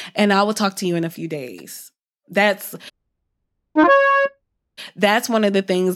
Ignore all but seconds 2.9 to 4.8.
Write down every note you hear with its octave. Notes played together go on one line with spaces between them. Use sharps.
D#4
F4
C#5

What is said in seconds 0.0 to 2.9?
and I will talk to you in a few days. That's